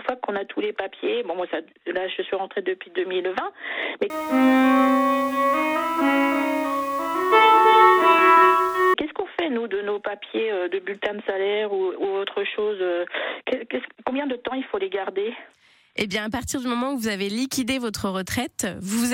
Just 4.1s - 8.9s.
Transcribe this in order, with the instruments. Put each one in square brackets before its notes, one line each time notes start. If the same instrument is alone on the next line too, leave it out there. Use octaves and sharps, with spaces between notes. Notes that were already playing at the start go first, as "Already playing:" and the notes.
Already playing: [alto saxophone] D#4
[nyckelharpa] C4
[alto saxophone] C#4
C#4
D#4
E4
[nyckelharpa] C#4 [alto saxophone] E4
[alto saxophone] D#4
C#4
C#4
E4
F#4
[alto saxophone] E4 [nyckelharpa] A4
[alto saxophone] F#4
[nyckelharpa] A4
[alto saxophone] F#4
[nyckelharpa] E4 [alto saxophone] F#4
[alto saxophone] F#4
F#4
F#4
F#4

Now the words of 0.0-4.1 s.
fois qu'on a tous les papiers. Bon, moi, ça, là, je suis rentrée depuis 2020. Mais